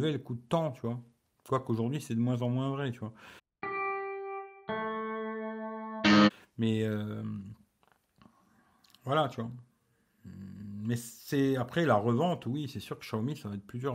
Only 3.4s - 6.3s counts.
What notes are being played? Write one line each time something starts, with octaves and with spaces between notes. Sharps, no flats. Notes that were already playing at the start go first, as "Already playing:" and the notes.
G4
A3
G#2 D3 D#4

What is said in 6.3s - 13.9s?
Mais, euh, voilà, tu vois. Mais c'est après la revente, oui, c'est sûr que Xiaomi, ça va être plus dur